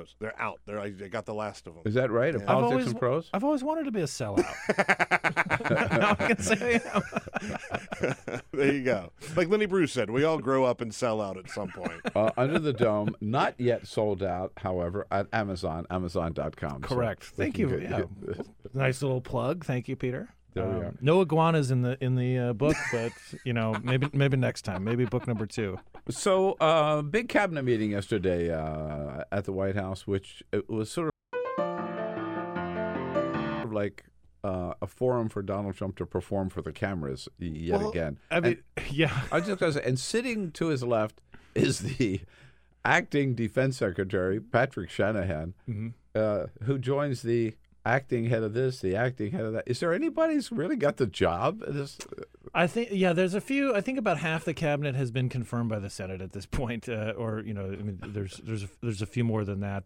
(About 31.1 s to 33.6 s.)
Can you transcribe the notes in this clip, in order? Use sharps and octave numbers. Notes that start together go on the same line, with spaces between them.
B4
C5
F3 D5
A1
A3
A2
F3
F2
A3
C3
E3 D5
D2